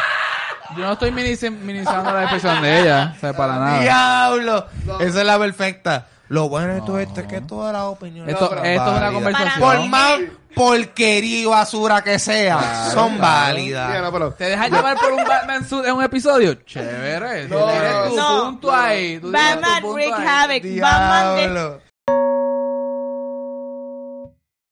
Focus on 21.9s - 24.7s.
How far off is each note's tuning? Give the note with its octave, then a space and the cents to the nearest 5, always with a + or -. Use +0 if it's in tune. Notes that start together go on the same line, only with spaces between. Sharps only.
B3 +5 C#5 +0 A#5 +0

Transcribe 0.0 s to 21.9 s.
Yo no estoy minimizando la expresión de ella, o sea, para nada. ¡Diablo! Esa es la perfecta. Lo bueno de todo esto es que todas las opiniones Esto, es una conversación. Por más porquería y basura que sea, Claro, son claro. válidas. Mira, no, pero- ¿Te dejas llevar por un Batman suit en un episodio? Chévere. No, tu no. punto ahí. tú tienes tu Batman punto Rick ahí. Havoc, Batman, de, Diablo.